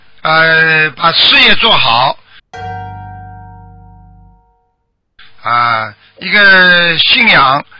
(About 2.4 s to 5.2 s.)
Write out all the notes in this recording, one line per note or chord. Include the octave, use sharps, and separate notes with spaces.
G1 F3 A#4 F#5 G5